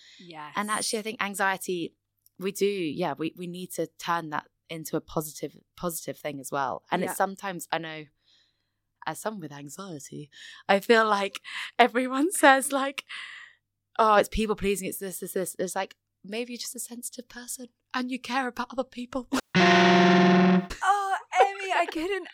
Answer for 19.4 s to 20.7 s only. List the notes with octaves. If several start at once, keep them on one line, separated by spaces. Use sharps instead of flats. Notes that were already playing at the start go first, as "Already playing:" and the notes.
F#3 F4